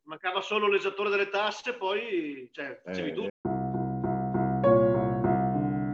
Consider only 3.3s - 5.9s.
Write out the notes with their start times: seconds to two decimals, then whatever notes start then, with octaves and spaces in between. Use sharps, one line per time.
3.45 C2
3.74 C2
4.04 C2
4.34 C2
4.64 A#2 C#5
4.94 C2
5.24 C2
5.54 D3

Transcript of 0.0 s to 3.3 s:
Mancava solo l'esattore delle tasse, poi cioè, Eh, facevi tutto.